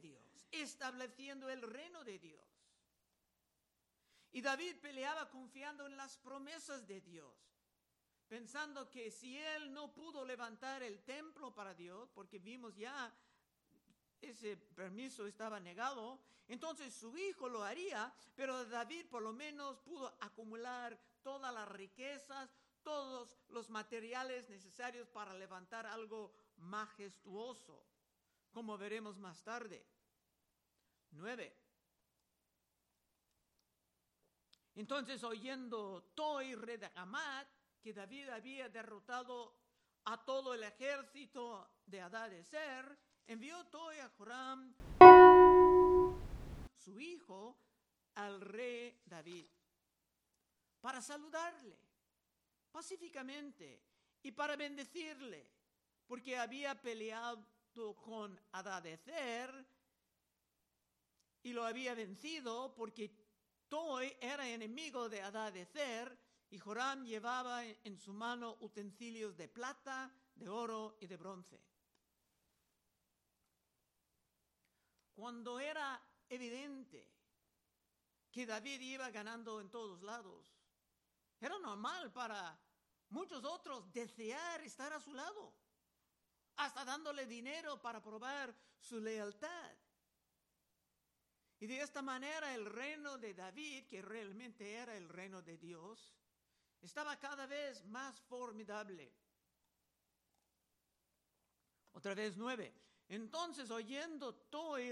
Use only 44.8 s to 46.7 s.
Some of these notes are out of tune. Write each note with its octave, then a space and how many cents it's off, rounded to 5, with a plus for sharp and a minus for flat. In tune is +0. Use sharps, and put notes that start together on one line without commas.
D#4 -5 F#4 -25 B5 +0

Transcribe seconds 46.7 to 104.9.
su hijo, al rey David, para saludarle pacíficamente y para bendecirle, porque había peleado con Adadezer y lo había vencido, porque Toi era enemigo de Adadezer y Joram llevaba en su mano utensilios de plata, de oro y de bronce. Cuando era evidente que David iba ganando en todos lados, era normal para muchos otros desear estar a su lado, hasta dándole dinero para probar su lealtad. Y de esta manera el reino de David, que realmente era el reino de Dios, estaba cada vez más formidable. Otra vez nueve. Entonces, oyendo Toi,